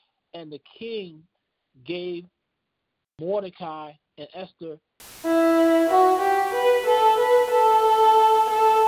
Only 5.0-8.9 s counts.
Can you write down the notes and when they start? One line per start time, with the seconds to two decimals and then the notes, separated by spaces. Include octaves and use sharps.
5.25 E4
5.89 F#4
6.21 G4
6.54 B4
6.86 A4
7.19 B4
7.51 A4
8.48 A4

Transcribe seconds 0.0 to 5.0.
And the king gave Mordecai and Esther